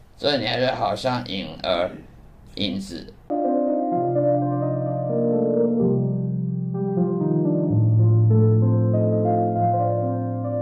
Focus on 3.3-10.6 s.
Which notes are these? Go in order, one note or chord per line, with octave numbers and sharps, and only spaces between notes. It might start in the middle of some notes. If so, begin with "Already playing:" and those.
Already playing: D4 D#4 F4 D5 D#5 F5
C4 C5
D#4 D#5
C3 F3 F4 F5
D4 D5
C5
D5
D#4 D#5
D4 D5
A#3 A#4
A3 A4
A#3 A#4
C3 F3 G3 G4
G3 G4
G4
F3 F4
D#3 D#4
D4
A2 F3 D4
F3 F4
A3 A4
C4 C5
D#4 D#5
F4 F5
A2 F3 F4 F5
C5
D4 D5
C4 C5
D5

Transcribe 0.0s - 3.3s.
这年日好像影儿、影子，